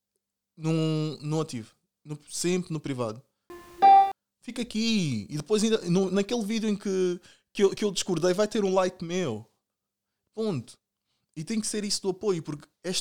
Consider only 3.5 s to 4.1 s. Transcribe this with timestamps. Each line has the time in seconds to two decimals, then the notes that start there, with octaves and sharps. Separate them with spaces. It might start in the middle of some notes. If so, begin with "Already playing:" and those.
Already playing: F4
3.82 G4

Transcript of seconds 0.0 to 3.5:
num, num ativo. No- sempre no privado.